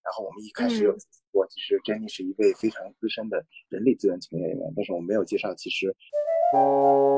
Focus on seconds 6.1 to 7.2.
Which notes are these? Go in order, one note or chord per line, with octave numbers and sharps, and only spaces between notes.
D5
E5
F5
C#3 G5
F5